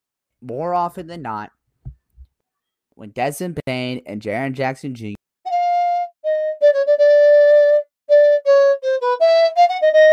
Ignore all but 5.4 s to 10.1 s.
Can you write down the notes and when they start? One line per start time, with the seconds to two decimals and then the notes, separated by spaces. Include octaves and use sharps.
5.45 F#5
5.50 F5
6.24 D#5
6.61 D5
6.73 C#5
6.86 D5
6.98 D5
8.09 D5
8.45 C#5
8.82 C5
9.01 B4
9.20 E5
9.56 F5
9.69 F#5
9.81 D#5
9.93 D#5